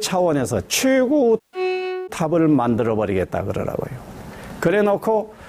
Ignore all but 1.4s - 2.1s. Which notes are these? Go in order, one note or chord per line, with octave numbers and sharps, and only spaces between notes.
F#4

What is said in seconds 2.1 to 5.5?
답을 만들어 버리겠다 그러라고요. 그래 놓고